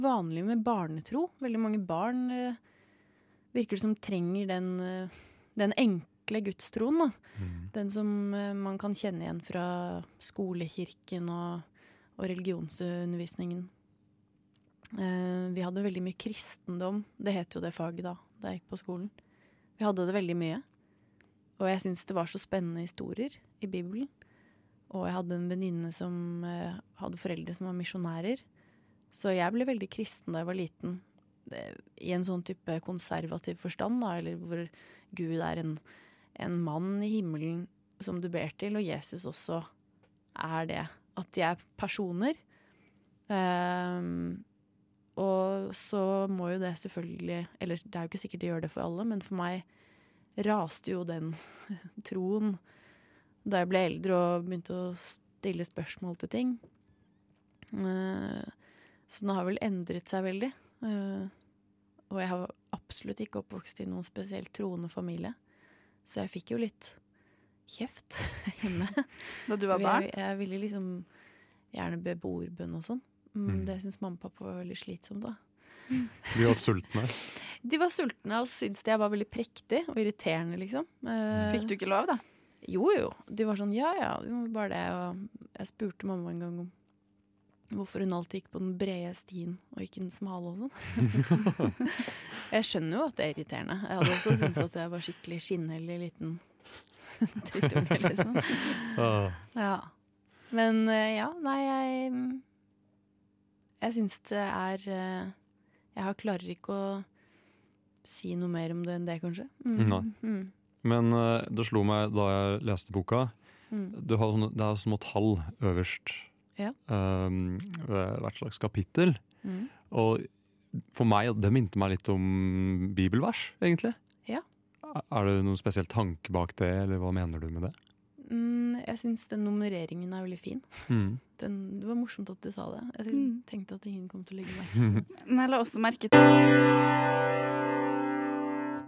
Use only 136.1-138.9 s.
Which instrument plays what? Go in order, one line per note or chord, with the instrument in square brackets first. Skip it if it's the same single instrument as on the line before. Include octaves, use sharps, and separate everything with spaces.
[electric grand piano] C3 D4 B4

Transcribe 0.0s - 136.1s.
vanlig med barnetro. Veldig mange barn eh, virker det som trenger den, eh, den enkle gudstroen. Da. Mm. Den som eh, man kan kjenne igjen fra skolekirken og, og religionsundervisningen. Eh, vi hadde veldig mye kristendom. Det het jo det faget da, da jeg gikk på skolen. Vi hadde det veldig mye. Og jeg syntes det var så spennende historier i Bibelen. Og jeg hadde en venninne som eh, hadde foreldre som var misjonærer. Så jeg ble veldig kristen da jeg var liten. Det, I en sånn type konservativ forstand, da, eller hvor Gud er en, en mann i himmelen som du ber til, og Jesus også er det. At de er personer. Um, og så må jo det selvfølgelig Eller det er jo ikke sikkert de gjør det for alle, men for meg raste jo den troen da jeg ble eldre og begynte å stille spørsmål til ting. Uh, så den har vel endret seg veldig. Eh, og jeg har absolutt ikke oppvokst i noen spesielt troende familie. Så jeg fikk jo litt kjeft hjemme. Da du var barn. Jeg, jeg ville liksom gjerne be bordbønn og sånn. Mm. Det syntes mamma og pappa var veldig slitsomt da. De var sultne. De var sultne og syntes jeg var veldig prektig og irriterende, liksom. Eh, Fikk du ikke lov, da? Jo, jo. De var sånn ja ja, vi må bare det. Og jeg spurte mamma en gang om hvorfor hun alltid gikk på den brede stien og ikke den smale og sånn. jeg skjønner jo at det er irriterende. Jeg hadde også syntes at jeg var skikkelig skinnhellig liten drittunge, liksom. Ah. Ja. Men eh, ja, nei, jeg Jeg syns det er eh, Jeg har klarer ikke å si noe mer om det enn det, kanskje. Mm. Nei. Mm. Men eh, det slo meg da jeg leste boka Mm. du har, Det er små tall øverst Ja. um, hvert slags kapittel. Mm. Og for meg, det minte meg litt om bibelvers, egentlig. Ja. Er det noen spesiell tanke bak det, eller hva mener du med det? Mm, jeg syns den nummereringen er veldig fin. Den, det var morsomt at du sa det. Jeg Mm. tenkte at ingen kom til å legge merke til det. Men jeg la også merke